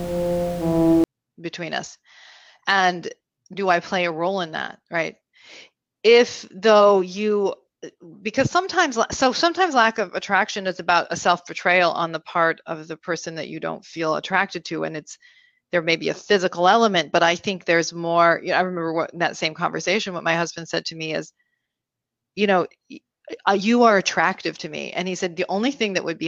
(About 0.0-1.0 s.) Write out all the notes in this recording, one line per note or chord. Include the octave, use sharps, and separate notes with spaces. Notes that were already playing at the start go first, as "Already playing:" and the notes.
Already playing: F3
E3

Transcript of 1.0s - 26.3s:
between us. And do i play a role in that right? If though you because sometimes so sometimes lack of attraction is about a self betrayal on the part of the person that you don't feel attracted to and it's there may be a physical element but i think there's more you know, i remember what in that same conversation what my husband said to me is you know uh, you are attractive to me and he said the only thing that would be